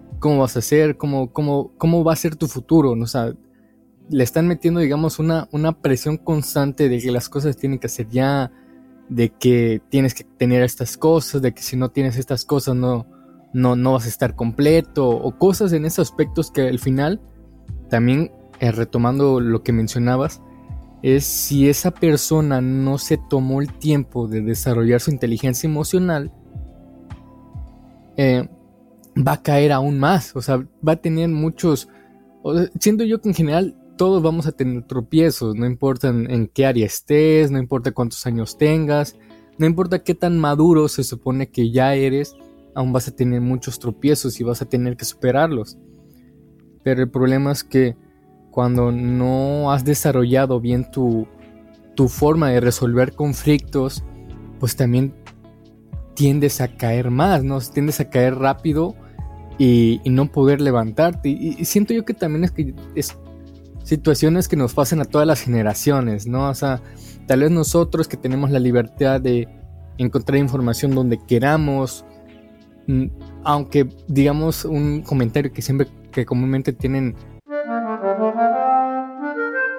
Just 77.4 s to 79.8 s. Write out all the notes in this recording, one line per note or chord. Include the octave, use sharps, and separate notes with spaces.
D4
A#3
A3
G3
A3
A#3
C4
D4
A#4
C5